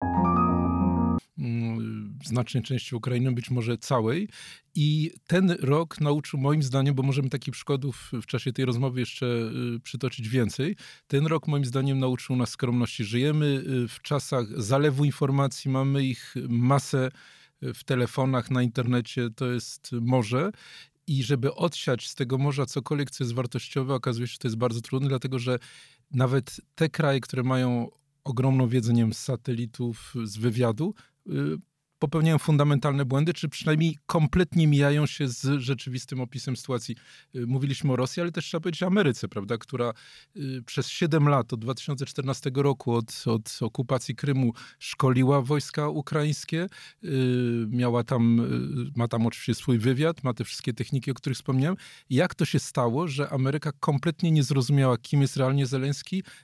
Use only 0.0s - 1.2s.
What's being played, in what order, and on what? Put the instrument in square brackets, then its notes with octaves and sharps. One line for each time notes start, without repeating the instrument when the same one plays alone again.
[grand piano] F2 G#5
F3 A#5
D6
A#3 D#6
F2
F2
F3
A#3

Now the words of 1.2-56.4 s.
mm, znacznej części Ukrainy, być może całej. I ten rok nauczył moim zdaniem, bo możemy takich przykładów w czasie tej rozmowy jeszcze y, przytoczyć więcej, ten rok moim zdaniem nauczył nas skromności. Żyjemy y, w czasach zalewu informacji, mamy ich masę y, w telefonach, na internecie, to jest morze. I żeby odsiać z tego morza cokolwiek, co jest wartościowe, okazuje się, że to jest bardzo trudne, dlatego że nawet te kraje, które mają ogromną wiedzę nie wiem, z satelitów, z wywiadu, popełniają fundamentalne błędy, czy przynajmniej kompletnie mijają się z rzeczywistym opisem sytuacji. Y, mówiliśmy o Rosji, ale też trzeba powiedzieć o Ameryce, prawda, która y, przez 7 lat, od 2014 roku, od, od okupacji Krymu, szkoliła wojska ukraińskie, y, miała tam, ma tam oczywiście swój wywiad, ma te wszystkie techniki, o których wspomniałem. Jak to się stało, że Ameryka kompletnie nie zrozumiała, kim jest realnie Zeleński,